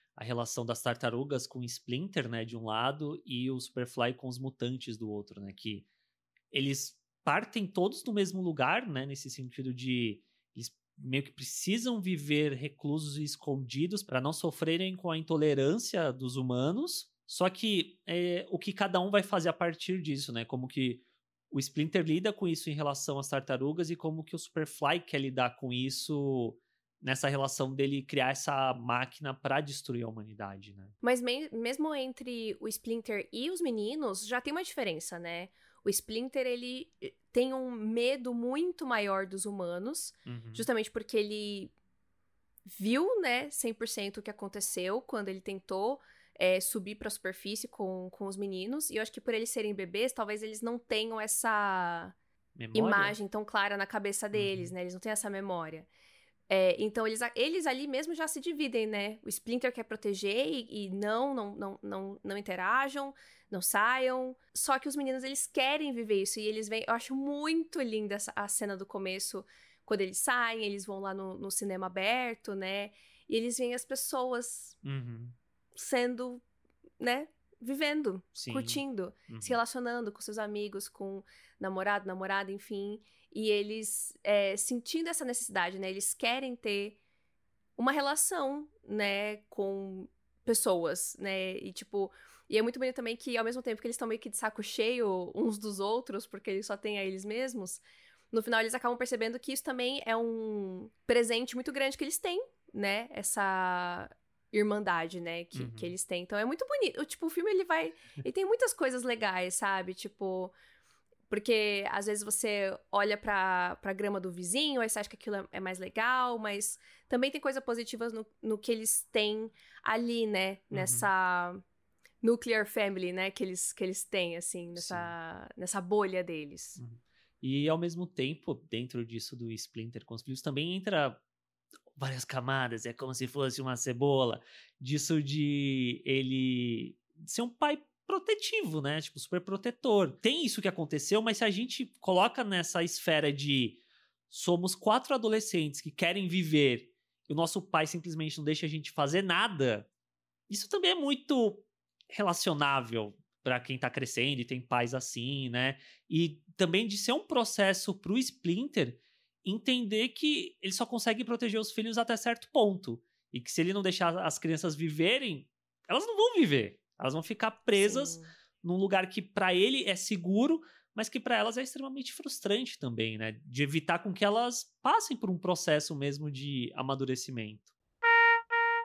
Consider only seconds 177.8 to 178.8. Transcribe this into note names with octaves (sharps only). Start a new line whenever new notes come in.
A#4
A#4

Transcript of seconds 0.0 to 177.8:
a relação das tartarugas com Splinter, né, de um lado, e o Superfly com os mutantes do outro, né? Que eles partem todos do mesmo lugar, né? Nesse sentido de meio que precisam viver reclusos e escondidos para não sofrerem com a intolerância dos humanos. Só que é, o que cada um vai fazer a partir disso, né? Como que o Splinter lida com isso em relação às tartarugas e como que o Superfly quer lidar com isso nessa relação dele criar essa máquina para destruir a humanidade, né? Mas me mesmo entre o Splinter e os meninos, já tem uma diferença, né? O Splinter, ele eh, tem um medo muito maior dos humanos, uhum. justamente porque ele viu, né, 100% o que aconteceu quando ele tentou é, subir para a superfície com, com os meninos. E eu acho que por eles serem bebês, talvez eles não tenham essa memória? imagem tão clara na cabeça deles, uhum. né? Eles não têm essa memória. É, então, eles, eles ali mesmo já se dividem, né? O Splinter quer proteger e, e, não, não, não, não, não interajam, não saiam. Só que os meninos, eles querem viver isso. E eles vêm... Eu acho muito linda essa, a cena do começo, quando eles saem, eles vão lá no, no cinema aberto, né? E eles veem as pessoas uhum. sendo, né? Vivendo, Sim. curtindo, uhum. se relacionando com seus amigos, com namorado, namorada, enfim. E eles é, sentindo essa necessidade, né? Eles querem ter uma relação, né, com pessoas, né? E tipo, e é muito bonito também que ao mesmo tempo que eles estão meio que de saco cheio uns dos outros, porque eles só têm a eles mesmos, no final eles acabam percebendo que isso também é um presente muito grande que eles têm, né? Essa irmandade, né, que, uhum. que eles têm. Então é muito bonito. Tipo, o filme ele vai. Ele tem muitas coisas legais, sabe? Tipo. Porque às vezes você olha pra, pra grama do vizinho, aí você acha que aquilo é, é mais legal, mas também tem coisas positivas no, no que eles têm ali, né? Uhum. Nessa nuclear family, né? Que eles, que eles têm, assim, nessa, nessa bolha deles. Uhum. E ao mesmo tempo, dentro disso do Splinter com os filhos, também entra várias camadas, é como se fosse uma cebola. Disso de ele ser um pai protetivo, né? Tipo, super protetor. Tem isso que aconteceu, mas se a gente coloca nessa esfera de somos quatro adolescentes que querem viver e o nosso pai simplesmente não deixa a gente fazer nada, isso também é muito relacionável para quem tá crescendo e tem pais assim, né? E também de ser um processo pro Splinter entender que ele só consegue proteger os filhos até certo ponto. E que se ele não deixar as crianças viverem, elas não vão viver. Elas vão ficar presas Sim. num lugar que para ele é seguro, mas que para elas é extremamente frustrante também, né? De evitar com que elas passem por um processo mesmo de amadurecimento.